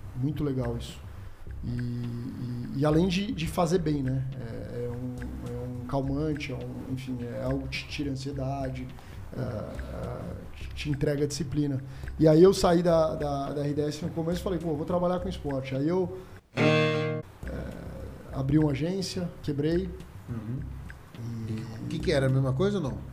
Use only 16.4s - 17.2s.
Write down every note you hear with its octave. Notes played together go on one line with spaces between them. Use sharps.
A#2 D#3 A#3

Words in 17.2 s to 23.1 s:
é, abri uma agência, quebrei. Uhum. O que, que era? A mesma coisa ou não?